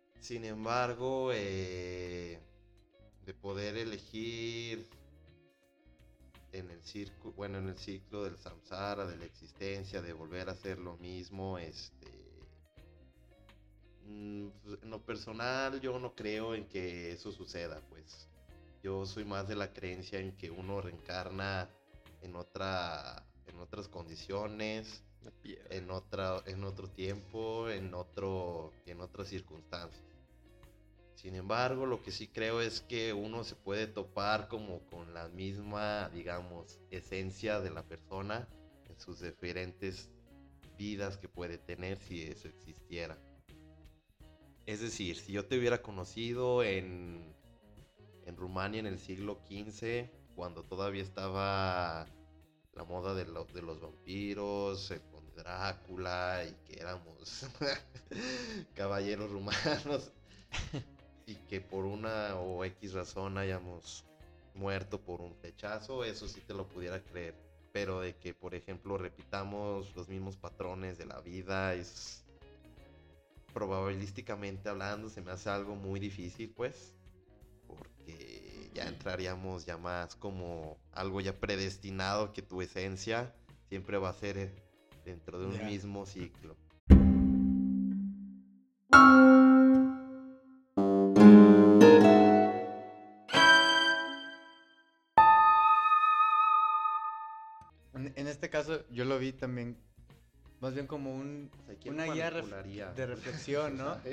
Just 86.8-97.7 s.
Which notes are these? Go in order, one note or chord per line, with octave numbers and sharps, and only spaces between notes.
G3 C4
C4 C#6 E6 F6
G2
G#2 G3 G#3
D4 G#4 A#4
F#4 E5
C#4 E4 G6
A5 D#6